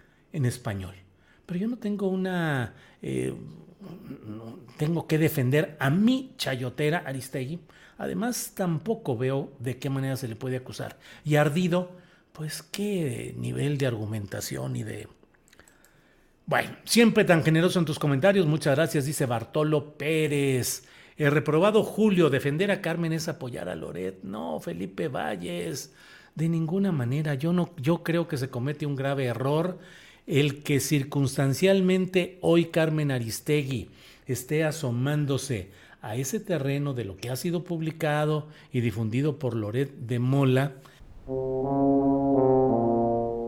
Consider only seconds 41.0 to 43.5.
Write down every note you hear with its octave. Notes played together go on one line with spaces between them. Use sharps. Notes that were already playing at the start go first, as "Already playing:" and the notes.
C3
C#3
C#3
C3
A#2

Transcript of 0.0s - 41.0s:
en español. Pero yo no tengo una... Eh, tengo que defender a mi chayotera Aristegui. Además, tampoco veo de qué manera se le puede acusar. Y ardido, pues qué nivel de argumentación y de... Bueno, siempre tan generoso en tus comentarios. Muchas gracias, dice Bartolo Pérez. El reprobado Julio, defender a Carmen es apoyar a Loret. No, Felipe Valles, de ninguna manera. Yo, no, yo creo que se comete un grave error el que circunstancialmente hoy Carmen Aristegui esté asomándose a ese terreno de lo que ha sido publicado y difundido por Loret de Mola,